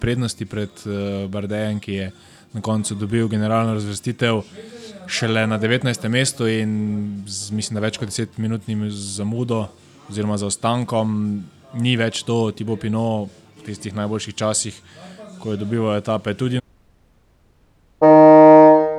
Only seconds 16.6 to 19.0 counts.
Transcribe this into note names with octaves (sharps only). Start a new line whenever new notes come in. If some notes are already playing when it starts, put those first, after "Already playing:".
D#3